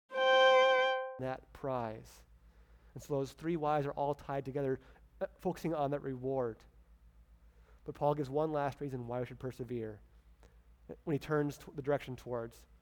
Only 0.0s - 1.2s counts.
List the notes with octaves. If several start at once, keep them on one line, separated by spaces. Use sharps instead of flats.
C5 G5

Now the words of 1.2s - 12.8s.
that prize. And so those three whys are all tied together, uh, focusing on that reward. But Paul gives one last reason why we should persevere. When he turns the direction towards